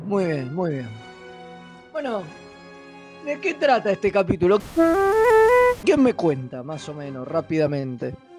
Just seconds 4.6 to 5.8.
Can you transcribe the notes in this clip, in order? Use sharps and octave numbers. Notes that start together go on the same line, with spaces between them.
E4
G4
A4
B4
A4
B4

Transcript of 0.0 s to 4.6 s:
Muy bien, muy bien. Bueno, ¿de qué trata este capítulo?